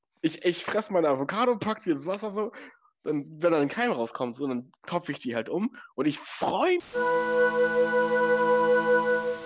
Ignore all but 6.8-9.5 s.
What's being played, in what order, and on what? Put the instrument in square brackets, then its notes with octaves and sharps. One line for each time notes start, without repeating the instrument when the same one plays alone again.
[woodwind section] E3 A3 B4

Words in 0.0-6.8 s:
ich, ich fresse meine Avocado, pack die ins Wasser so, dann, wenn dann kein rauskommt, so, dann topfe ich die halt um und ich freue